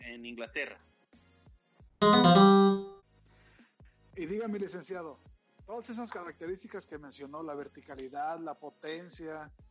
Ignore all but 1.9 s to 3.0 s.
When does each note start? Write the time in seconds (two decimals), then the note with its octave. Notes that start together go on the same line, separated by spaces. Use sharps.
2.02 G#3
2.13 B3
2.24 F3
2.35 G3